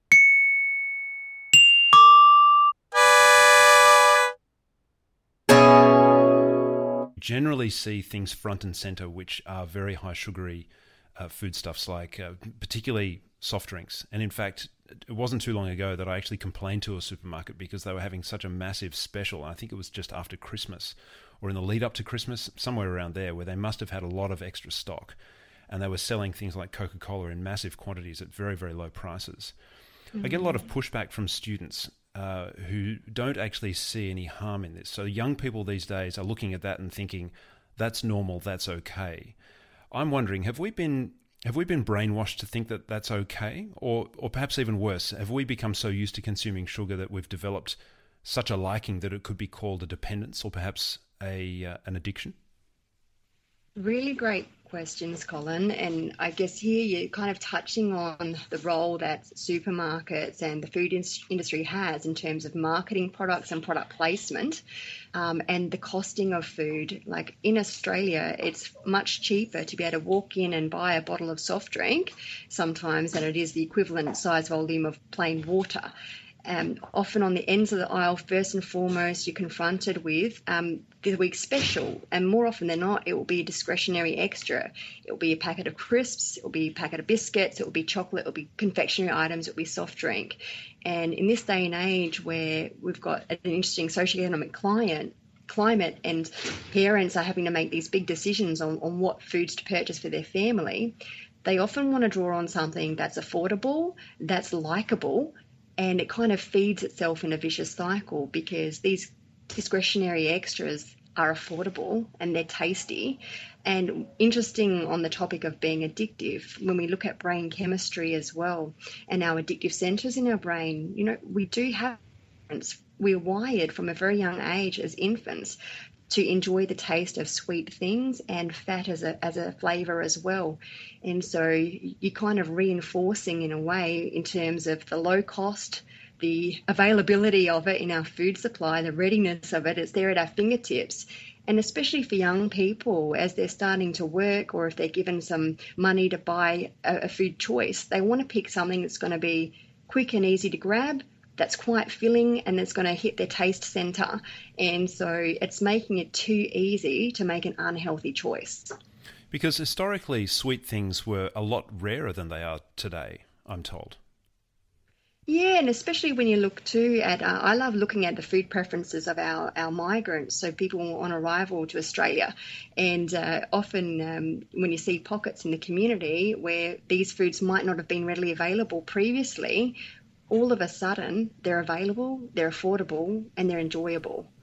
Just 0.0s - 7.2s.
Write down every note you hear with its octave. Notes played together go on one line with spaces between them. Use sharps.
C#7
F7
D6
B4 D5 G#5
B2 C#4 E4 G#4